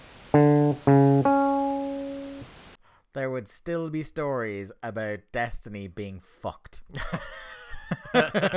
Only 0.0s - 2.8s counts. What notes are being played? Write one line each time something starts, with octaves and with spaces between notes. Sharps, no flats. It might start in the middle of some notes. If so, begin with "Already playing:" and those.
D3
C#3
C#4